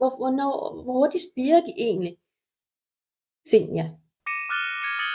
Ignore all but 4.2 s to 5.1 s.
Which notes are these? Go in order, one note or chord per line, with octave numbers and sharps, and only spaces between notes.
D6 A#6 C#7 D#7 E7
D6 F6 F#6 A6 D#7 G7
G#6 C#7 D#7
D#6 G#6 A6 C#7 F#7 G7